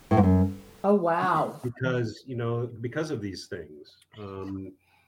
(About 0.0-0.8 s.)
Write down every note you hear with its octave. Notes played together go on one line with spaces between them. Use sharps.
A2
G#2
F#2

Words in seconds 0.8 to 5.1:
Oh wow. because you know because of these things um,